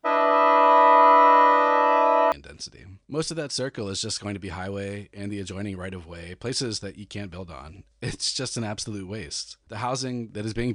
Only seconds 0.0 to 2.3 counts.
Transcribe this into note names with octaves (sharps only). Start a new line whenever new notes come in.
D4 E4 B4 D#5 E5